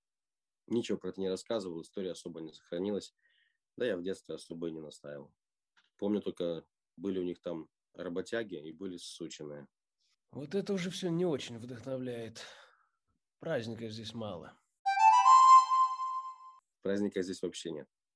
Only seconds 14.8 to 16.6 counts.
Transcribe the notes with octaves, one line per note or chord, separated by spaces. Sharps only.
G5
A5
B5
C6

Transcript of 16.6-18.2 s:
Праздника здесь вообще нет.